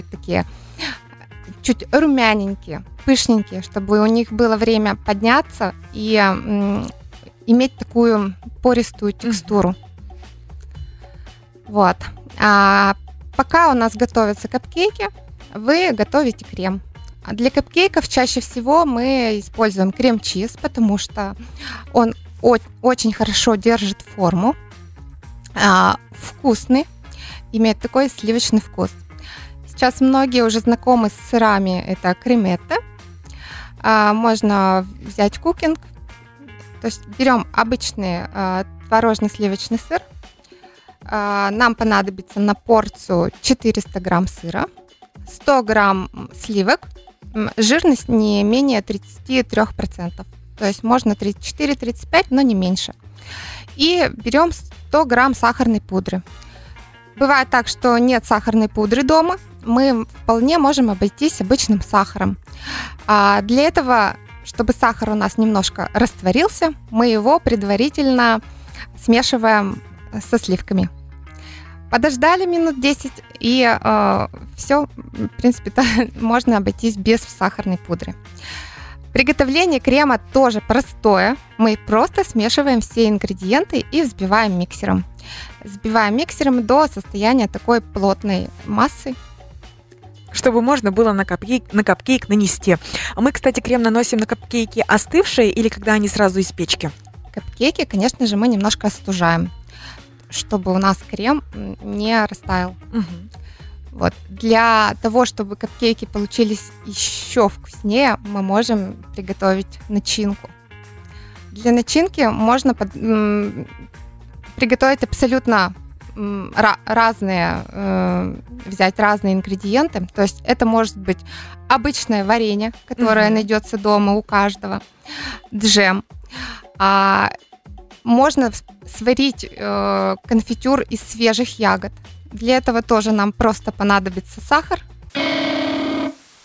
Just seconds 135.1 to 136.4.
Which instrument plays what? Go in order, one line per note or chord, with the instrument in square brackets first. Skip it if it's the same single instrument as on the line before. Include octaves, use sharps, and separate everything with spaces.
[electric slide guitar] C#4 D#4 E4